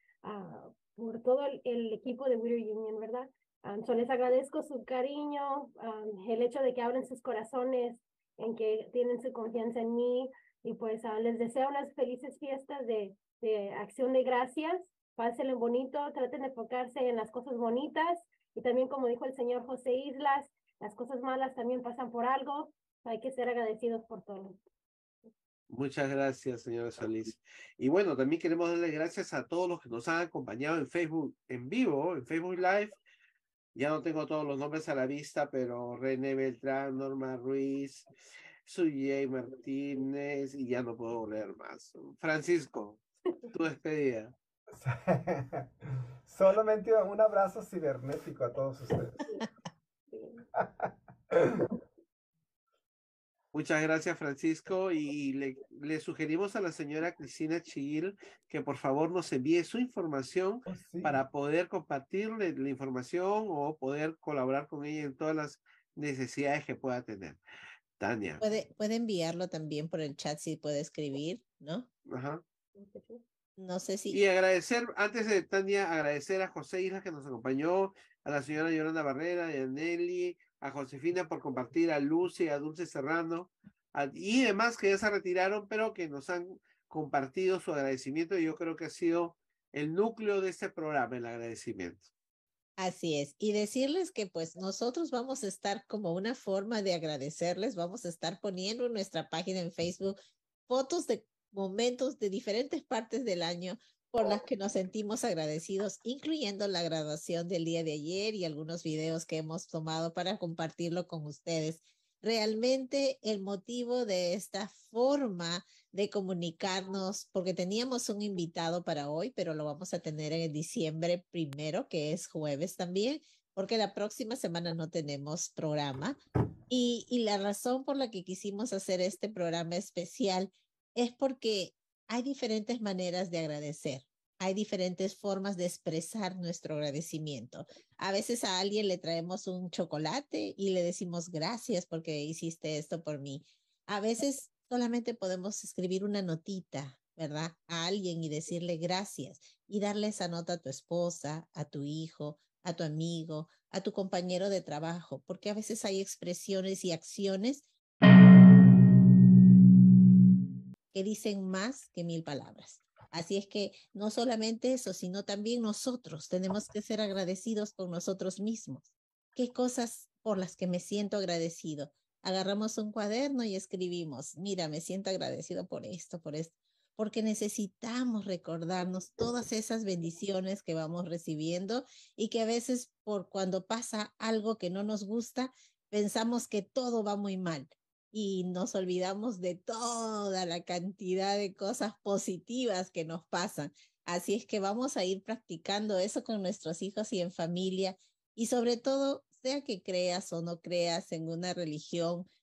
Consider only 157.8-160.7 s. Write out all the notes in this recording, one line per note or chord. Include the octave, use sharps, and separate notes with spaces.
B1 C3 F#3 D#5 C6